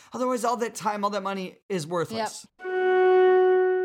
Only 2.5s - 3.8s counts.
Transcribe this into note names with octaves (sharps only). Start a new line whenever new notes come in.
F#4